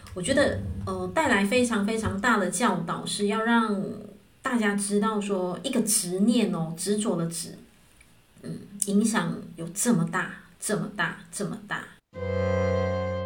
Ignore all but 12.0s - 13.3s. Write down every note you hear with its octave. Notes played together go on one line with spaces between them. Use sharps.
F#2 B4 C5